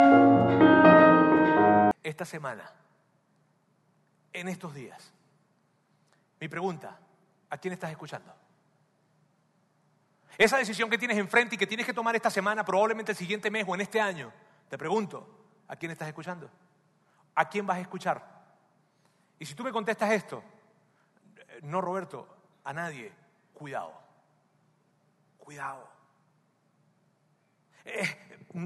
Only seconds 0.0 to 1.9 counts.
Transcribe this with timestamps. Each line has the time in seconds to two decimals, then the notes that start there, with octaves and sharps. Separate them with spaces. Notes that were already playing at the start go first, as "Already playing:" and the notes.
Already playing: C#4 F5
0.12 A#2
0.36 F#2
0.61 D#4
0.84 F2 D#5
1.08 D#3
1.32 D#4
1.57 G#2